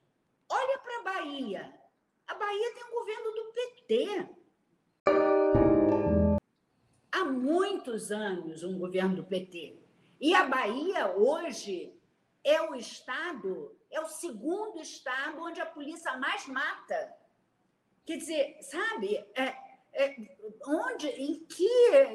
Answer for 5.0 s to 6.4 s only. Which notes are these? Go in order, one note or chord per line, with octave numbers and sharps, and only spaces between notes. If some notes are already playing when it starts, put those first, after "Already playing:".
D#4 G4 D5 F#6
G#2 E4 G#5
D5 A5
E2 G#3